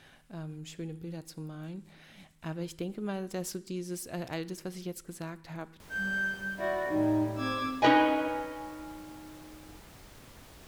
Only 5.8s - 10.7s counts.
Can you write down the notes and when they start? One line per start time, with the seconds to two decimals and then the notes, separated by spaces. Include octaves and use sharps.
5.91 G3 G6
6.58 E4 F#4 D5
6.90 A2 G3 D#4
7.38 C4 D6 E6 G#6
7.82 C#4 D#4 G4 B4 D#5 G#5